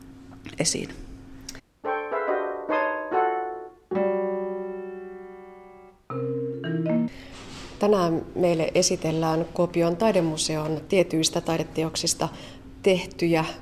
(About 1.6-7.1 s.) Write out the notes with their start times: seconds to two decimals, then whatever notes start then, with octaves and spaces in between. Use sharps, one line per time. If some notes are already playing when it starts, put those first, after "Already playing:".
1.84 D4 A4 C5 G5 C#6
2.11 G#4 B4 C5 E5 F5
2.27 D4 F#4 G4 C5 D#5
2.69 D#4 B4 C#5 A5 C6 D#6
3.11 F4 F#4 A4 F#5
3.91 F#3 G3
6.10 C3 C4 C#4 A#4
6.51 C#4 F4 A4
6.64 E3 D#4 E4 A#4
6.86 A#3 D#5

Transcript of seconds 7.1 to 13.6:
Tänään meille esitellään Kopion taidemuseon tietyistä taideteoksista tehtyjä